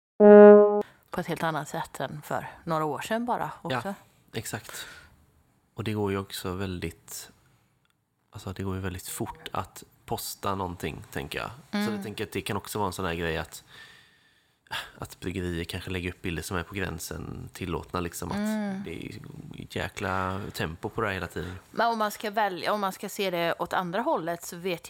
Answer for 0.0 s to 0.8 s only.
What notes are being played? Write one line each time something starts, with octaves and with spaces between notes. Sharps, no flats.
G#3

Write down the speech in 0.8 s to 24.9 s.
på ett helt annat sätt än för några år sedan bara. Också. Ja, exakt. Och det går ju också väldigt... Alltså det går ju väldigt fort att posta någonting, tänker jag. Så jag tänker att det kan också vara en sån här grej att, att bryggerier kanske lägger upp bilder som är på gränsen tillåtna. Liksom, att Det är ett jäkla tempo på det här hela tiden. Men om man ska välja, om man ska se det åt andra hållet så vet